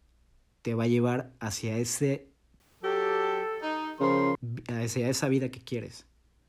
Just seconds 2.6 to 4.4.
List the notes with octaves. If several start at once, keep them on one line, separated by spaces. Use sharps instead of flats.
F#3 G4 A4
D#4
C#3 F3 A#4 C6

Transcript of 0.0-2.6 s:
te va a llevar hacia, ese,